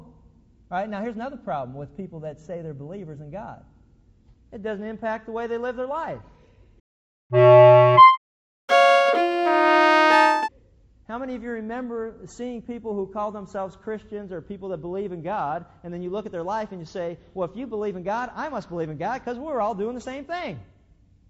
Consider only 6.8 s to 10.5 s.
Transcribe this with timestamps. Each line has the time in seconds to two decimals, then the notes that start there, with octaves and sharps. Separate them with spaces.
7.33 B2
7.98 C6
8.69 C#5 F5
9.15 F4
9.47 D#4
10.10 A5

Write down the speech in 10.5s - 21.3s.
How many of you remember seeing people who call themselves Christians or people that believe in God, and then you look at their life and you say, well, if you believe in God, I must believe in God because we're all doing the same thing.